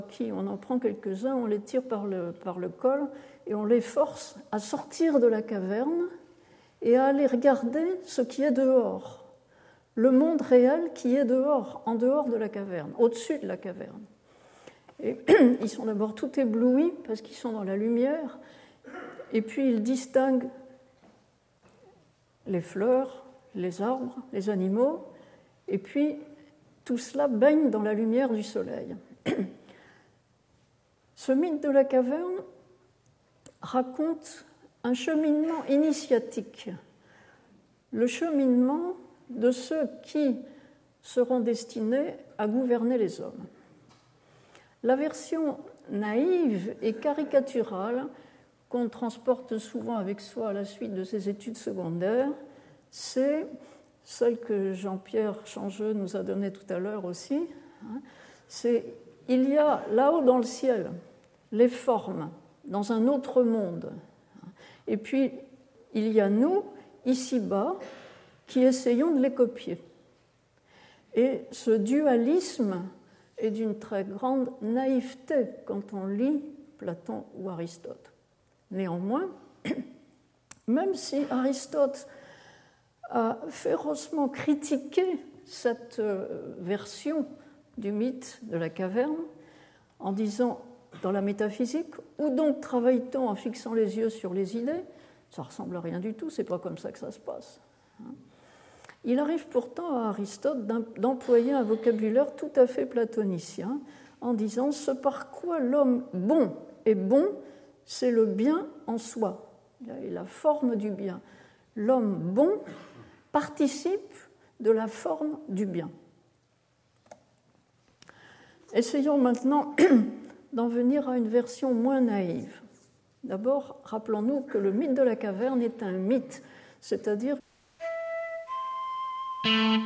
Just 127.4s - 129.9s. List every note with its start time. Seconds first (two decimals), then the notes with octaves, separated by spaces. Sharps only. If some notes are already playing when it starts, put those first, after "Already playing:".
127.81 E5
128.48 C6
129.45 A3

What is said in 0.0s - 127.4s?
qui, on en prend quelques-uns, on les tire par le, col et on les force à sortir de la caverne et à aller regarder ce qui est dehors, le monde réel qui est dehors, en dehors de la caverne, au-dessus de la caverne. Et ils sont d'abord tout éblouis parce qu'ils sont dans la lumière, et puis ils distinguent les fleurs, les arbres, les animaux, et puis tout cela baigne dans la lumière du soleil. Ce mythe de la caverne raconte un cheminement initiatique, le cheminement de ceux qui seront destinés à gouverner les hommes. La version naïve et caricaturale qu'on transporte souvent avec soi à la suite de ses études secondaires, c'est celle que Jean-Pierre Changeux nous a donnée tout à l'heure aussi, hein, c'est il y a là-haut dans le ciel les formes dans un autre monde, et puis il y a nous ici-bas qui essayons de les copier. Et ce dualisme est d'une très grande naïveté quand on lit Platon ou Aristote. Néanmoins, même si Aristote a férocement critiqué cette euh, version du mythe de la caverne en disant dans la métaphysique, où donc travaille-t-on en fixant les yeux sur les idées? Ça ressemble à rien du tout, c'est pas comme ça que ça se passe. Hein. Il arrive pourtant à Aristote d'employer un vocabulaire tout à fait platonicien en disant ce par quoi l'homme bon est bon, c'est le bien en soi, et la forme du bien. L'homme bon participe de la forme du bien. Essayons maintenant d'en venir à une version moins naïve. D'abord, rappelons-nous que le mythe de la caverne est un mythe, c'est-à-dire